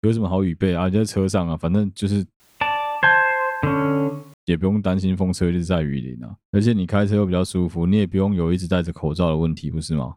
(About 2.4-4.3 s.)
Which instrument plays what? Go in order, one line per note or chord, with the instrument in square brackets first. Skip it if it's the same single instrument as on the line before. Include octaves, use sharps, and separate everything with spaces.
[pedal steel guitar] D5 A5
[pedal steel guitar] C5 [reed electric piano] A5 G6 G#6
[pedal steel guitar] D3 C#4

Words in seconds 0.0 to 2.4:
有什么好雨备啊？就在车上啊，反正就是。